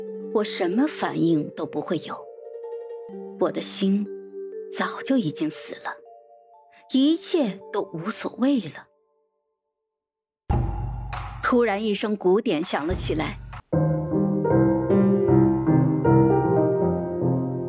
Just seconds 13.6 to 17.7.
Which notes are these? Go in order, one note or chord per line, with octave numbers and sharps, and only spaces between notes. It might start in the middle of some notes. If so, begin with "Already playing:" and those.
D#2 C5
D#3 G3
A#4
C2 C5
A#2 G3
C2
C3 D#3
C2 A#4
G4
A#2 F3
D#4
F2
C3 F3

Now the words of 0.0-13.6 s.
我什么反应都不会有。我的心早就已经死了，一切都无所谓了。突然，一声鼓点响了起来。